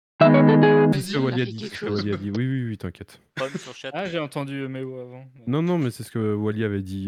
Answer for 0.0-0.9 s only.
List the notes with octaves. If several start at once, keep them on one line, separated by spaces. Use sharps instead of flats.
D#3 G#3 B3 E5
C#5
A4
G#4